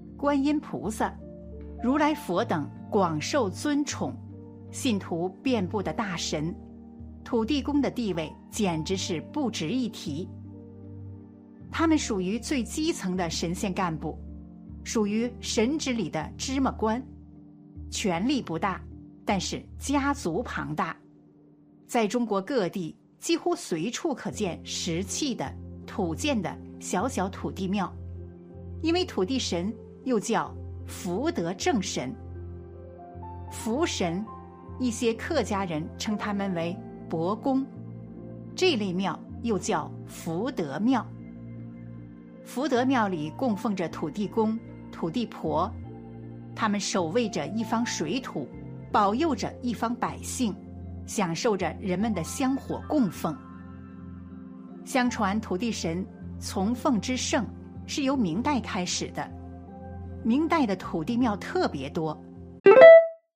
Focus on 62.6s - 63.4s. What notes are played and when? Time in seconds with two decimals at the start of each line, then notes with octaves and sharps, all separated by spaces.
62.66 G4
62.71 A4
62.76 C5
62.81 E5